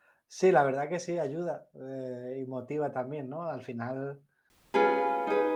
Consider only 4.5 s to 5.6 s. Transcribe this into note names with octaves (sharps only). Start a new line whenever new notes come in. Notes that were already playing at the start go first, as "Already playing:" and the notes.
C#4 F4 G#4 B4
D#4 G#4 B4